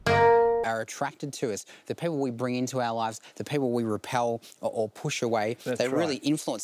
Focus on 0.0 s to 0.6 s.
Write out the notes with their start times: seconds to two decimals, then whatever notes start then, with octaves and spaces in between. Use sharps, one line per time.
0.06 A#3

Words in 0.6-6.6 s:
are attracted to us, the people we bring into our lives, the people we repel or, or push away. That's they really influence.